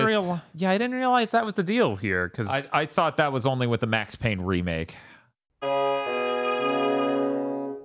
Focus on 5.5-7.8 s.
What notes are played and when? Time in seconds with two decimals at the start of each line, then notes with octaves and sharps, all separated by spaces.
5.62 C#3 G#4
6.06 B2
6.55 C#3